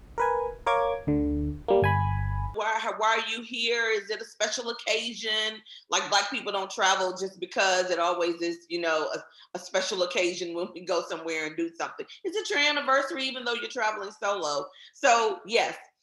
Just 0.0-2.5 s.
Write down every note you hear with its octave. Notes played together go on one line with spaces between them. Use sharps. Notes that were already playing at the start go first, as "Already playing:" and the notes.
A#4 B4 G#5
A#4 C#5 F5 D6 G#6
D2 D3
G3 A#3
G1 G#5 B5